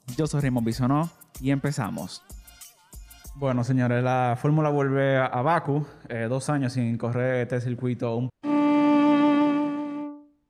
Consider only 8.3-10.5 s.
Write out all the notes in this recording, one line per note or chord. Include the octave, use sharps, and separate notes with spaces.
D4